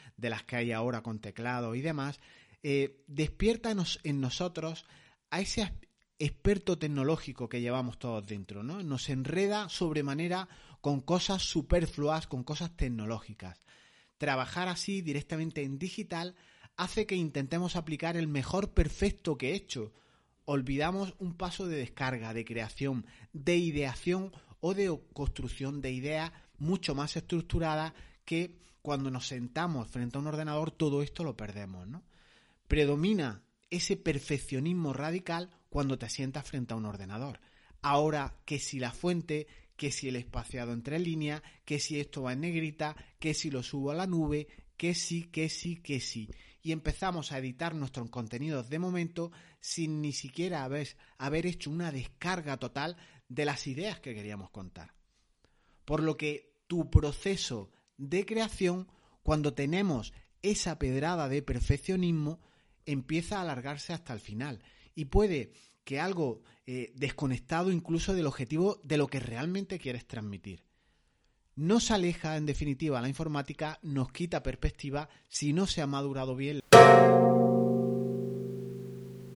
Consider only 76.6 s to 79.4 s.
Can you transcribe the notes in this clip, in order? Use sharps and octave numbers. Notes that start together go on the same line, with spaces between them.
C3 F#3 A#3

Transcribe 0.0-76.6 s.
de las que hay ahora con teclado y demás, eh, despierta en nosotros a ese experto tecnológico que llevamos todos dentro, ¿no? Nos enreda sobremanera con cosas superfluas, con cosas tecnológicas. Trabajar así directamente en digital hace que intentemos aplicar el mejor perfecto que he hecho. Olvidamos un paso de descarga, de creación, de ideación o de construcción de ideas mucho más estructuradas que cuando nos sentamos frente a un ordenador todo esto lo perdemos, ¿no? Predomina ese perfeccionismo radical cuando te sientas frente a un ordenador. Ahora que si la fuente, que si el espaciado entre líneas, que si esto va en negrita, que si lo subo a la nube, que sí, que sí, que sí. Y empezamos a editar nuestros contenidos de momento sin ni siquiera haber, haber hecho una descarga total de las ideas que queríamos contar. Por lo que tu proceso de creación, cuando tenemos esa pedrada de perfeccionismo, empieza a alargarse hasta el final. Y puede que algo eh, desconectado incluso del objetivo de lo que realmente quieres transmitir. Nos aleja, en definitiva, la informática, nos quita perspectiva si no se ha madurado bien